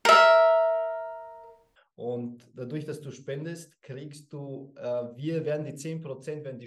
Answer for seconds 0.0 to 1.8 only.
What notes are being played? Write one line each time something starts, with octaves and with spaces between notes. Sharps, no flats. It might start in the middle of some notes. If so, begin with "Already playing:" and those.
A#4 E5